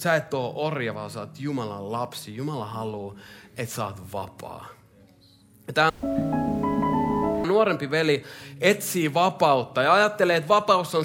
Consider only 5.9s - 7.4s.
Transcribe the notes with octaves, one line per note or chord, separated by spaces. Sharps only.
C#4 E5
D#3
E2 G#5
G#3
C#4 B5
D#3 B5
E2 A5
G#3
D#4 E5